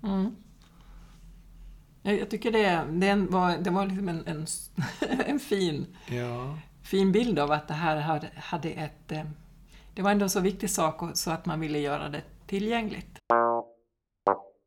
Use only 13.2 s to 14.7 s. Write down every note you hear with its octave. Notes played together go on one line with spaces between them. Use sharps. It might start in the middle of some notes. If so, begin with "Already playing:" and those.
A#2
G2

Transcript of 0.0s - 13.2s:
Mm. Jag tycker det, det var, det var liksom en, en, en fin, ja. fin bild av att det här hade, hade ett... Eh, det var ändå en så viktig sak så att man ville göra det tillgängligt.